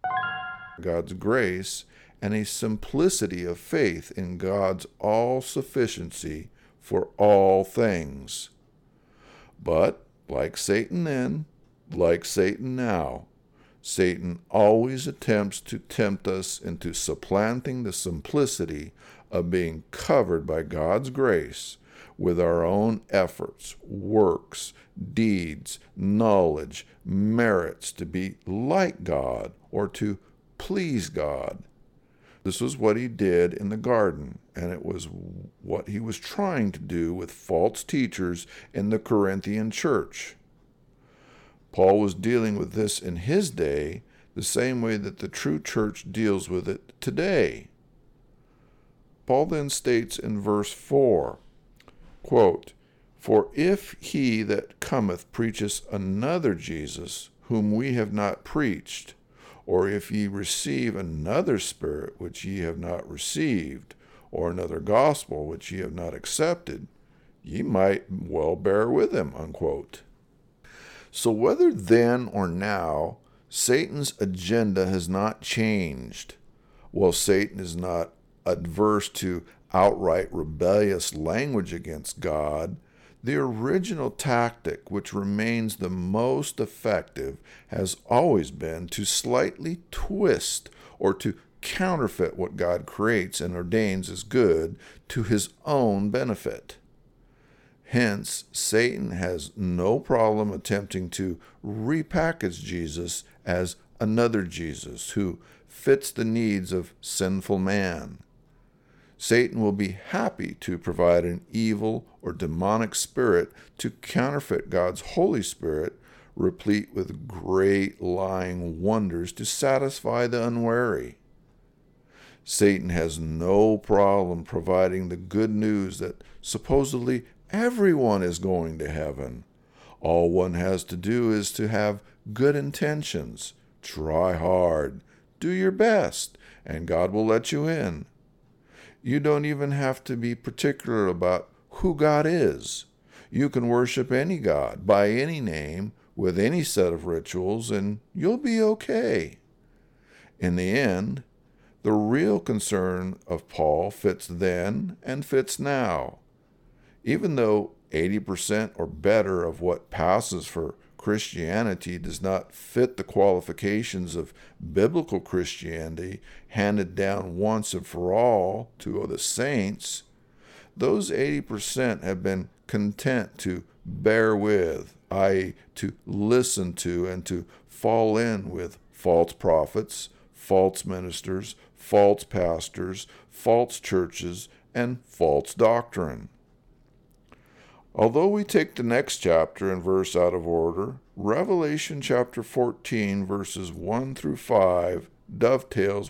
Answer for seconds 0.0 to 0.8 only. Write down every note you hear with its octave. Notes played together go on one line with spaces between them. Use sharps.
F#5
C6
G#6
F6